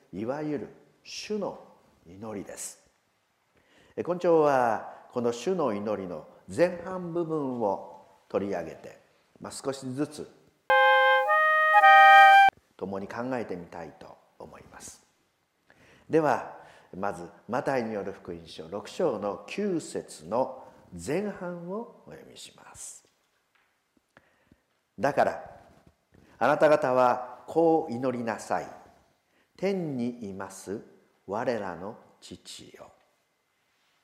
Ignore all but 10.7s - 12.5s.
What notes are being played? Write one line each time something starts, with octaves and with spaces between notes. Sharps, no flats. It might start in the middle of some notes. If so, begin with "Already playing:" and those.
Already playing: C5 G#5
D#5
G#5
D#5 G5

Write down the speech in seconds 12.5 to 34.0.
共に考えてみたいと思います。では まずマタイによる福音書6章の9節の前半をお読みします。だからあなた方はこう祈りなさい。天にいます我らの父よ。